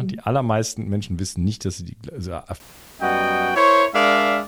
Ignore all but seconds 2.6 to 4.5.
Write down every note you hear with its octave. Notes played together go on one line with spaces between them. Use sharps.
F#2 G3 B3 F#4 D#5 G5
E4 A#4 C5 C#5
G#3 D4 A#4 D5 E5 F5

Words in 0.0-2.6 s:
Mhm. Die allermeisten Menschen wissen nicht, dass sie die, also